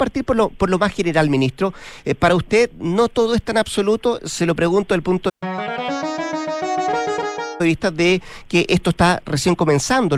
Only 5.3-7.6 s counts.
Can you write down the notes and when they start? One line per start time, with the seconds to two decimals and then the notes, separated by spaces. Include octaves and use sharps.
5.42 F#3
5.58 G#3
5.68 A#3
5.78 B3
5.88 C#4
6.03 D#4
6.18 E4
6.33 D#4
6.47 D#4
6.62 F#4
6.78 F#4
6.88 G#4
6.93 A#4
7.07 G#4
7.18 A#4
7.23 G#4
7.38 A#4